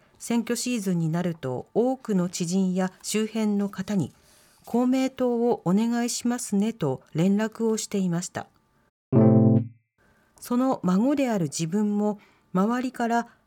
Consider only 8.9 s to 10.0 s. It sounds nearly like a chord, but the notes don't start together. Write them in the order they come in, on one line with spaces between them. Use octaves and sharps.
C3 A2 A3 C4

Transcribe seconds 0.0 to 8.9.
選挙シーズンになると多くの知人や周辺の方に公明党をお願いしますねと連絡をしていました。